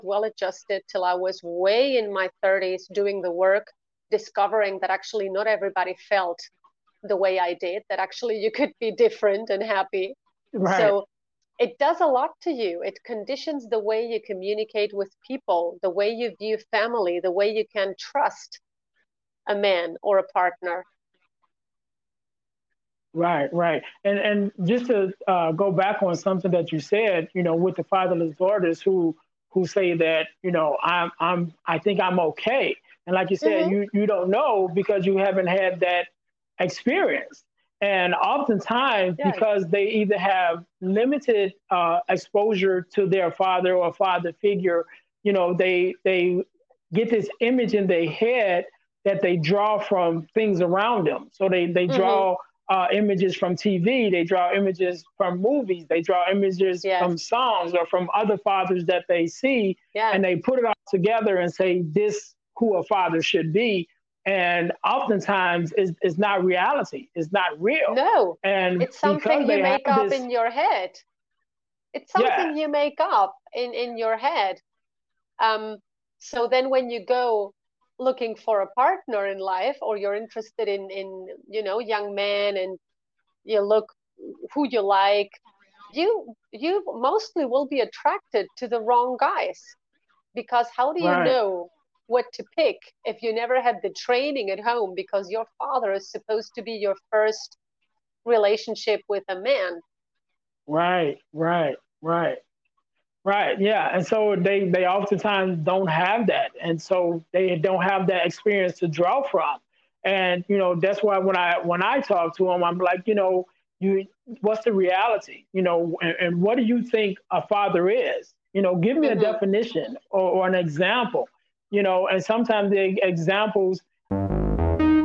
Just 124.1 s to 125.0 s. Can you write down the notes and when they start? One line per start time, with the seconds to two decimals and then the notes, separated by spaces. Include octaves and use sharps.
124.11 G2
124.30 G#1
124.58 E2
124.79 D#4